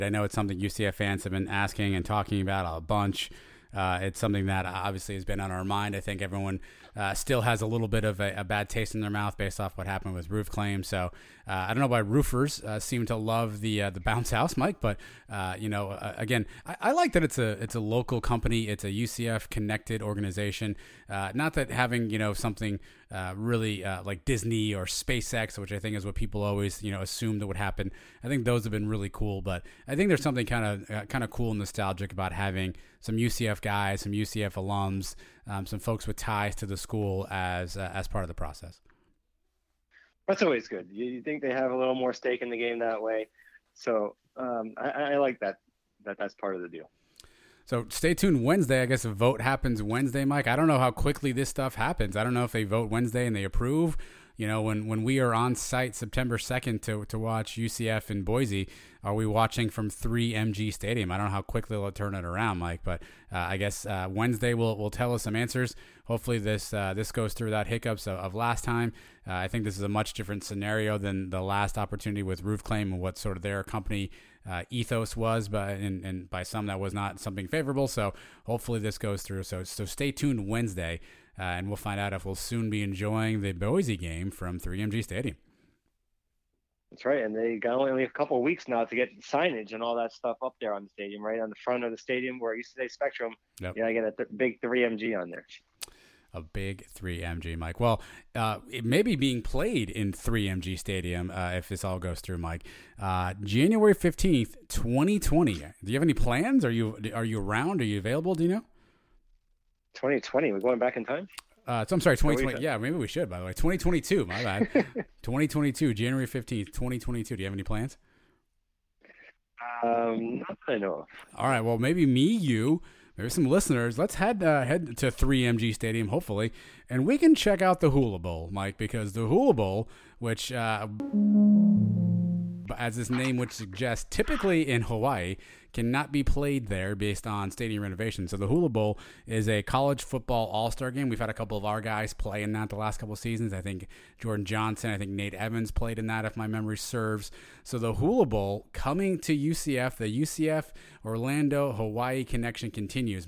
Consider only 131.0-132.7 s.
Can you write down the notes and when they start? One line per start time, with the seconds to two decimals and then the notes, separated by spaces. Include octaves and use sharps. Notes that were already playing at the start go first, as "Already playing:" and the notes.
Already playing: C#4
131.13 G#3
131.34 G#3
131.55 F3
131.76 A2
131.96 F3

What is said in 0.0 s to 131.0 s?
I know it's something UCF fans have been asking and talking about a bunch. Uh, it's something that obviously has been on our mind. I think everyone uh, still has a little bit of a, a, bad taste in their mouth based off what happened with roof claims. So uh, I don't know why roofers uh, seem to love the uh, the bounce house, Mike. But uh, you know, again, I, I, like that it's a it's a local company. It's a UCF connected organization. not that having you know something really like Disney or SpaceX, which I think is what people always you know assume that would happen. I think those have been really cool. But I think there's something kind of kind of cool and nostalgic about having some UCF guys, some UCF alums, um, some folks with ties to the school as uh, as part of the process. That's always good. You, you, think they have a little more stake in the game that way, so um, I, I like that. That that's part of the deal. So stay tuned Wednesday. I guess a vote happens Wednesday, Mike. I don't know how quickly this stuff happens. I don't know if they vote Wednesday and they approve you know, when, when we are on site September 2nd to, to watch UCF in Boise, are we watching from 3MG Stadium? I don't know how quickly they'll turn it around, Mike, but uh, I guess uh, Wednesday will will tell us some answers. Hopefully, this uh, this goes through that hiccups of, of last time. Uh, I think this is a much different scenario than the last opportunity with Roof Claim and what sort of their company uh, ethos was, but and, and by some that was not something favorable. So hopefully this goes through. So so stay tuned Wednesday uh, and we'll find out if we'll soon be enjoying the Boise game from 3MG Stadium. That's right, and they got only a couple of weeks now to get signage and all that stuff up there on the stadium, right on the front of the stadium where it used to say Spectrum. Yep. Yeah, I get a th- big 3MG on there. A big 3MG, Mike. Well, uh, it may be being played in 3MG Stadium uh, if this all goes through, Mike. Uh, January 15th, 2020. Do you have any plans? Are you are you around? Are you available? Do you know? 2020. We're going back in time. Uh, so I'm sorry, 2020. Yeah, maybe we should. By the way, 2022. My bad. 2022, January 15th, 2022. Do you have any plans? Um, not I know. All right. Well, maybe me, you, maybe some listeners. Let's head uh, head to 3MG Stadium, hopefully, and we can check out the Hula Bowl, Mike, because the Hula Bowl, which, uh,